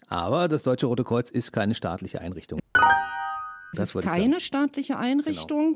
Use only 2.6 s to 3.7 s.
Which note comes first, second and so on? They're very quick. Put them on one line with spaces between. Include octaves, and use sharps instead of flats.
F#6 D#6 A#5 G5 G6